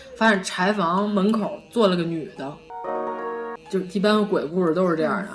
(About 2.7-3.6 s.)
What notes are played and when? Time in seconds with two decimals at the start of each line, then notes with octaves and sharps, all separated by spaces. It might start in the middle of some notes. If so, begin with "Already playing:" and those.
Already playing: A#4 F#5
2.84 F#3 A#3 D#4 D#5
2.95 C#5
3.07 A#4
3.18 C#5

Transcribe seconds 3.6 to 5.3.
就一般鬼故事都是这样的。